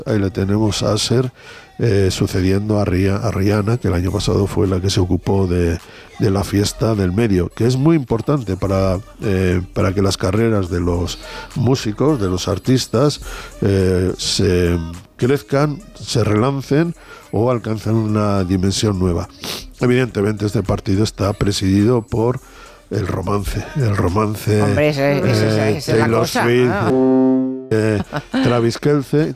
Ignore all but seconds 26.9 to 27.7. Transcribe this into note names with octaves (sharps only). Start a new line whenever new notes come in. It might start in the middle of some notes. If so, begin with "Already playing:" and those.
Already playing: C3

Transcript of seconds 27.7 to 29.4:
eh, Travis Kelce.